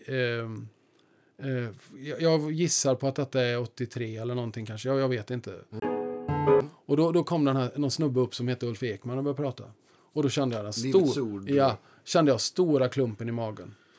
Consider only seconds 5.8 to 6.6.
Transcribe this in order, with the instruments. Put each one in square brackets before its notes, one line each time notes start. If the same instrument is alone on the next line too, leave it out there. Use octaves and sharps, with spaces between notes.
[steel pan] B3 D#4 G#4
[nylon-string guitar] D3
[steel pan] C4 B4 D5 [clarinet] G#4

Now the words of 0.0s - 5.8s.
Eh, Eh, jag- gissar på att detta är 83 eller någonting kanske. Jag, jag vet inte.